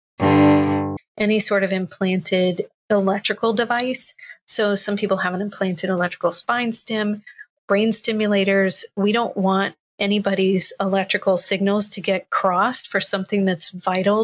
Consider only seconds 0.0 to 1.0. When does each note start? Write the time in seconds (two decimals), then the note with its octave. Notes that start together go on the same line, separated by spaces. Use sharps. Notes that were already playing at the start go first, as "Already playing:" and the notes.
0.20 G2 D3